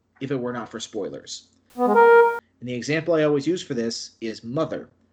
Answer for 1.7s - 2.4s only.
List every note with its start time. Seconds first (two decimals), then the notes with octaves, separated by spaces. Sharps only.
1.78 B3
1.87 G#3
1.95 A#4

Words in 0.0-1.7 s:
if it were not for spoilers.